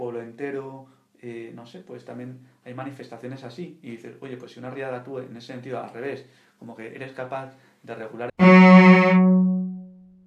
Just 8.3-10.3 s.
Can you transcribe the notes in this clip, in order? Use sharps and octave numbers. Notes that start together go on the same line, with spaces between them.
F#3